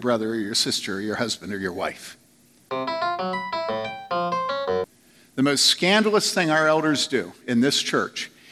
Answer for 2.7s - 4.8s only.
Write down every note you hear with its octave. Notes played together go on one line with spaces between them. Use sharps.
C3
E4
F4
F#3
B5
E4
A2
G5
F3
C5
C#4
F#2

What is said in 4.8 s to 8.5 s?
The most scandalous thing our elders do in this church